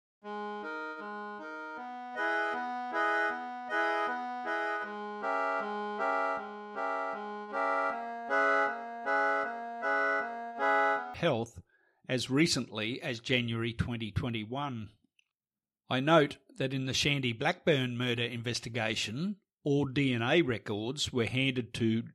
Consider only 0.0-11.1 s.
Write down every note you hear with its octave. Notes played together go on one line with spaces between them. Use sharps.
G#3
D#4 A#4
G#3
D#4 A#4
B3
E4 G#4 B4 D#5
B3
E4 G#4 B4 D#5
B3
E4 G#4 B4 D#5
B3
E4 G#4 B4 D#5
G#3
C#4 G4 A#4 E5
G#3
C#4 G4 A#4 E5
G#3
C#4 G4 A#4 E5
G#3
C#4 G4 A#4 E5
A#3
C#4 G#4 B4 E5
A#3
C#4 G#4 B4 E5
A#3
C#4 G#4 B4 E5
A#3
C#4 G#4 B4 E5
B3